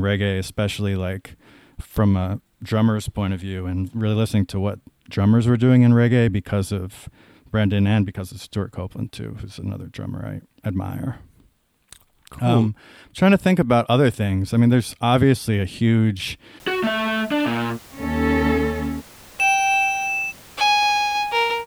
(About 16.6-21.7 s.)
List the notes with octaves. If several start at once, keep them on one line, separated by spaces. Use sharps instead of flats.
F#4
A3 E5
D4
A#2
D#2 C#4 A4
G5 E7
G#5
A#4